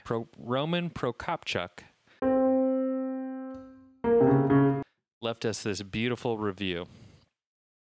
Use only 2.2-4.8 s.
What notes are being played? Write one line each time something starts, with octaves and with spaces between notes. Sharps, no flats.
C4
A#3
C3
C#3
C#3